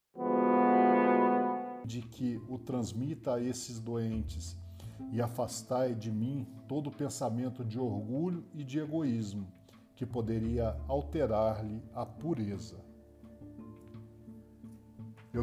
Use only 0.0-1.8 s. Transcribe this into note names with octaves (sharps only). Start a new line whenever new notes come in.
D2 F3 G#3 B3 F#4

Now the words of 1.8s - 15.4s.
de que o transmita a esses doentes, e afastai de mim todo pensamento de orgulho e de egoísmo, que poderia alterar-lhe a pureza. Eu